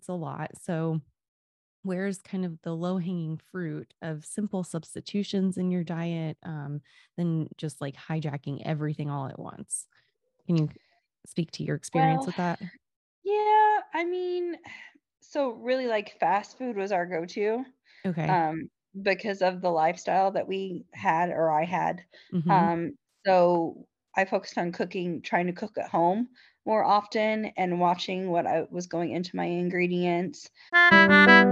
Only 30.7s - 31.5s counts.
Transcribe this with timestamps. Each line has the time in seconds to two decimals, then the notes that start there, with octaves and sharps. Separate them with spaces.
30.74 F4
30.91 G3 E4
31.09 G3 D4
31.26 B3 E4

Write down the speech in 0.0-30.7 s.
it's a lot. So where's kind of the low hanging fruit of simple substitutions in your diet um, than just like hijacking everything all at once? Can you speak to your experience well, with that? Yeah, I mean, so really like fast food was our go-to. Okay. Um, because of the lifestyle that we had or I had. Mm-hmm. Um, so I focused on cooking, trying to cook at home more often and watching what I was going into my ingredients,